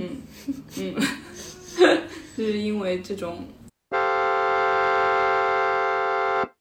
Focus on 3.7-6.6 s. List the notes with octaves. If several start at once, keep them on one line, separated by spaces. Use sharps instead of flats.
G4 A4 C5 F5